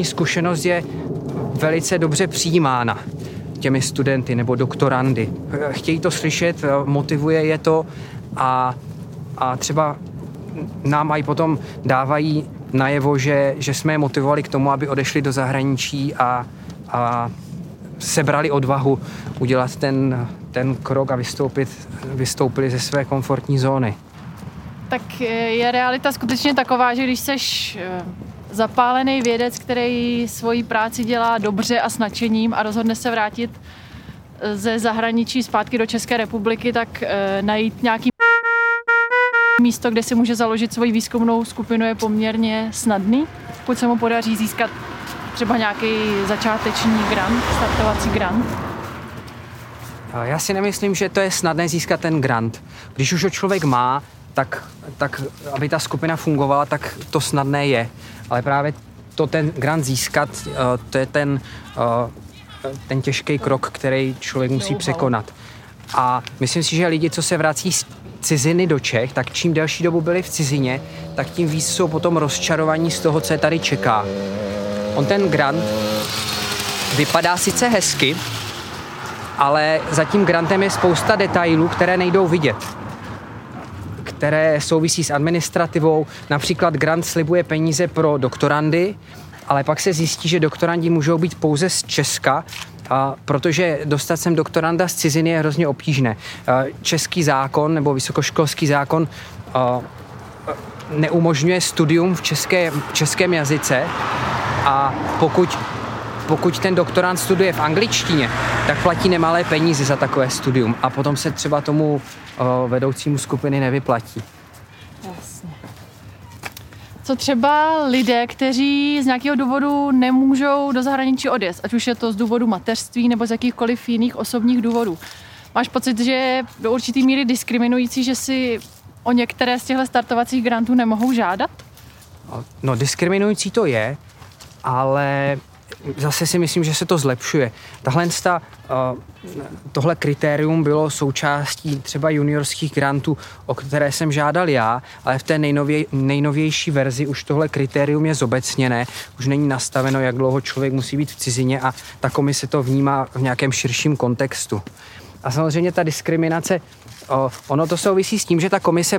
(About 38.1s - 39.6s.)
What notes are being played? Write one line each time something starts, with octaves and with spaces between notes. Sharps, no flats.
A#4
A#4
A#4
B4
A#4